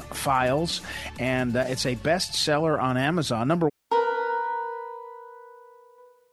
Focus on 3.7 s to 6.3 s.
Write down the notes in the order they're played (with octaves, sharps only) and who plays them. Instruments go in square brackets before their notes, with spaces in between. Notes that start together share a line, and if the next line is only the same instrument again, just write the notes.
[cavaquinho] A#4 B4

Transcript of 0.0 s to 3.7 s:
Files. And uh, it's a bestseller on Amazon, number